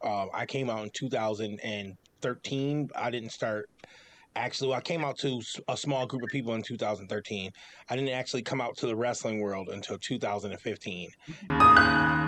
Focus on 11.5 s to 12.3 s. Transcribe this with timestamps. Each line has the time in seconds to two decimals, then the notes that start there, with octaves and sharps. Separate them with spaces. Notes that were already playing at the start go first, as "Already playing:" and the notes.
Already playing: D#2 C#3
11.60 D#6
11.77 F#6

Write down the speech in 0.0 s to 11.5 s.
Uh, I came out in 2013. I didn't start actually I came out to a small group of people in 2013. I didn't actually come out to the wrestling world until 2015, mm-hmm.